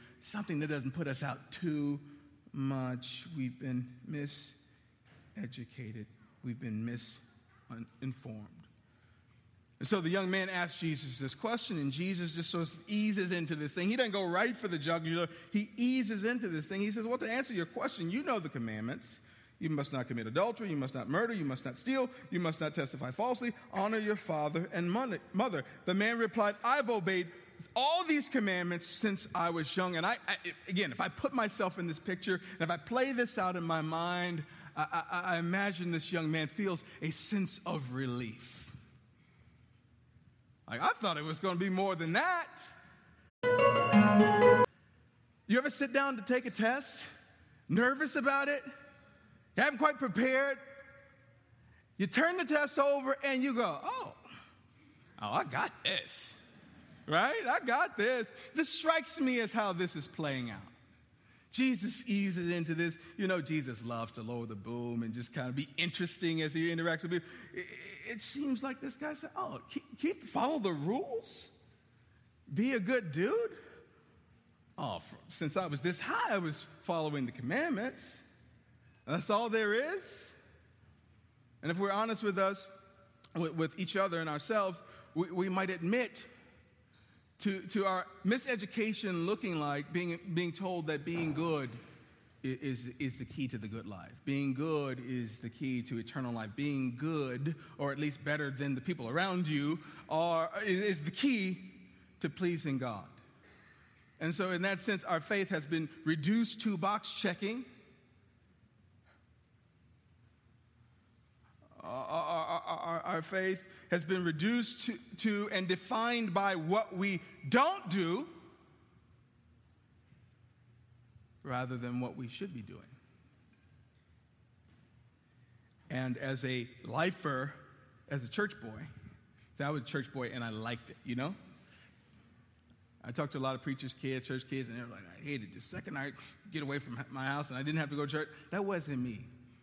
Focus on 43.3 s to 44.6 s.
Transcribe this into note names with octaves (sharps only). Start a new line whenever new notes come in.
B4
C#5
F5
G#3
G#4
B4